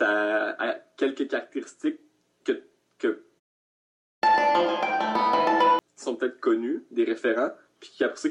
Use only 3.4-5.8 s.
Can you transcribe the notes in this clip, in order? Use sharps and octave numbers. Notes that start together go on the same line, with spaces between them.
A5
D4
F3
G#5
G5
A3
B3
E3
A5
B4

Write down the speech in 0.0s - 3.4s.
à, à quelques caractéristiques que, que